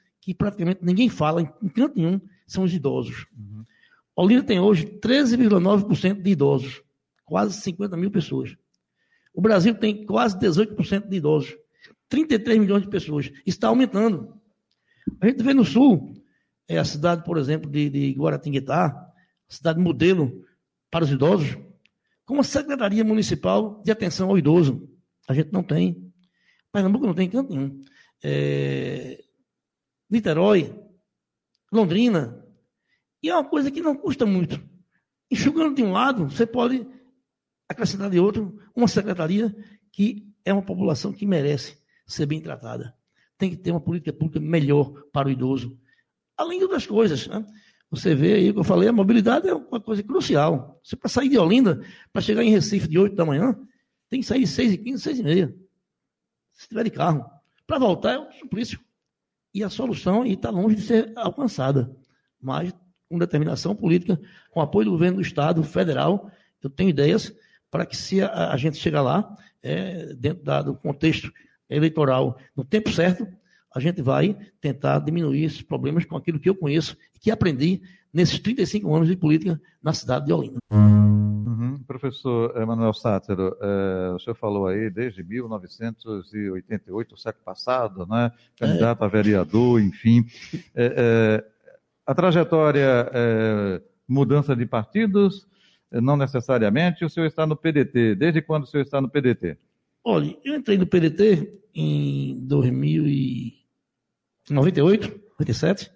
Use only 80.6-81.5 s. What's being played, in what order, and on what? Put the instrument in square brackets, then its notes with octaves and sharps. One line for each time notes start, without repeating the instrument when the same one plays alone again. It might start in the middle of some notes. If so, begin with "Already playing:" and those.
[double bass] G#2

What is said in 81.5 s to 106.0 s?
Uhum. Professor Emanuel Sátero, é, o senhor falou aí desde 1988, o século passado, né? candidato é. a vereador, enfim. É, é a trajetória, mudança de partidos, não necessariamente, o senhor está no PDT. Desde quando o senhor está no PDT? Olha, eu entrei no PDT em 2000 e 98, 97.